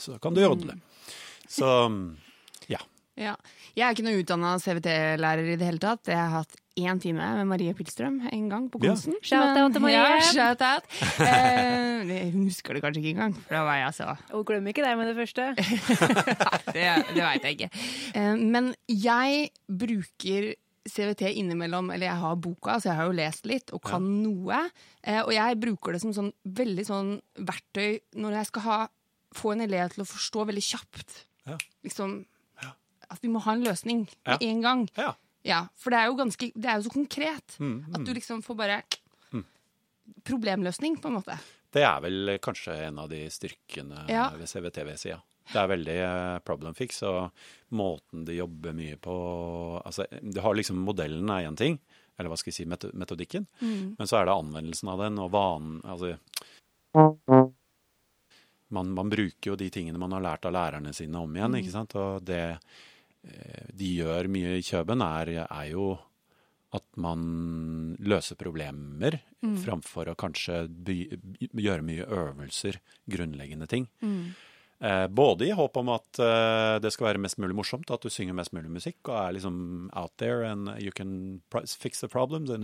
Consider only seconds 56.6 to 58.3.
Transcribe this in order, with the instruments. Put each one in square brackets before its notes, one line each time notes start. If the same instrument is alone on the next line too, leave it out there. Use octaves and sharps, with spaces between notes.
[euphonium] D#3
C3